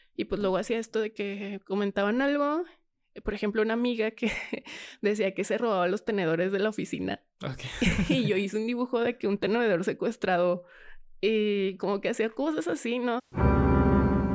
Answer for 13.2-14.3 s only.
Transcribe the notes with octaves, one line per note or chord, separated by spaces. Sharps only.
F1 C#2 B2 G3